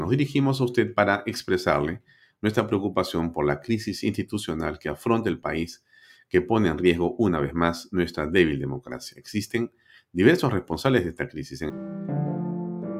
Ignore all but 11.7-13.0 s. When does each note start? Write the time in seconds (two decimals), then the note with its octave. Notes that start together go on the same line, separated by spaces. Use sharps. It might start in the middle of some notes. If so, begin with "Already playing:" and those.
Already playing: E3 G3
12.08 D3 F3
12.26 F3 A3
12.83 E3 G3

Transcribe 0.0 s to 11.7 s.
nos dirigimos a usted para expresarle nuestra preocupación por la crisis institucional que afronta el país, que pone en riesgo una vez más nuestra débil democracia. Existen diversos responsables de esta crisis. En